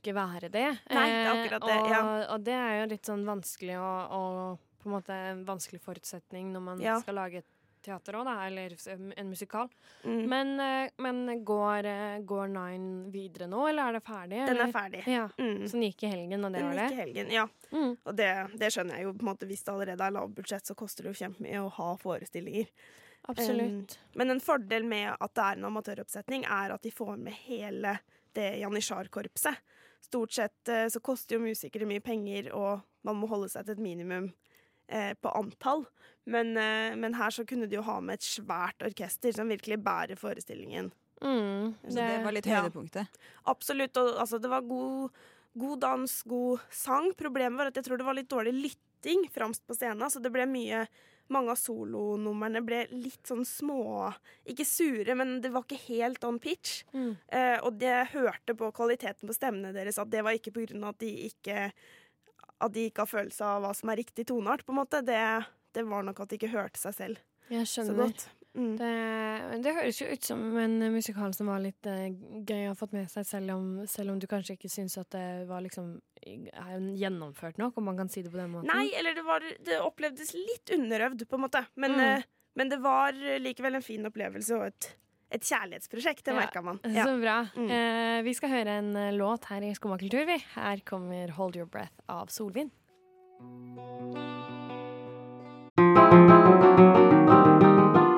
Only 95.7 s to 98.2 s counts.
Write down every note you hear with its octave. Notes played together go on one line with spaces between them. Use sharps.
F3
G#3 C4 E4
F3
G#3 C4 E4
F#3
A#3 D4 F#4
F#3
A#3 D4 F#4
D#3
G3 C4 D#4
D#3
G3 C4 D#4
G#3
B3 D4 F4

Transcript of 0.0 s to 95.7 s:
ikke være det. Nei, det er akkurat det, ja. og det er jo litt sånn vanskelig å, å På en måte en vanskelig forutsetning når man Ja. skal lage et teater òg, eller en musikal. Mm. Men, eh, men går, eh, går Nine videre nå, eller er det ferdig? Den er ferdig. Ja. Mm. Så den gikk i helgen, og det Den var gikk i helgen, ja. Mm. Og det, det skjønner jeg jo. på en måte Hvis det allerede er lavbudsjett, så koster det jo kjempemye å ha forestillinger. Absolutt. Um, men en fordel med at det er en amatøroppsetning, er at de får med hele det janitsjar-korpset. Stort sett uh, så koster jo musikere mye penger, og man må holde seg til et minimum uh, på antall. Men, uh, men her så kunne de jo ha med et svært orkester som virkelig bærer forestillingen. Mm. Så det var litt Ja. høydepunktet. Absolutt. Og altså, det var god, god dans, god sang. Problemet var at jeg tror det var litt dårlig lytting framst på scenen. Så det ble mye Mange av solonumrene ble litt sånn små Ikke sure, men det var ikke helt on pitch. Mm. Eh, og jeg hørte på kvaliteten på stemmene deres at det var ikke av at de ikke At de ikke har følelse av hva som er riktig toneart, på en måte. Det, det var nok at de ikke hørte seg selv så godt. Mm. Det, det høres jo ut som en musikal som var litt uh, gøy å ha fått med seg, selv om, selv om du kanskje ikke syns at det var liksom gjennomført nok, om man kan si det på den måten. Nei, eller det, var, det opplevdes litt underøvd, på en måte. Men, Mm. uh, men det var likevel en fin opplevelse og et, et kjærlighetsprosjekt. Det Ja. merka man. Ja. Så bra. Mm. Eh, vi skal høre en eh, låt her i Skumma kultur, vi. Her kommer 'Hold Your Breath' av Solvind.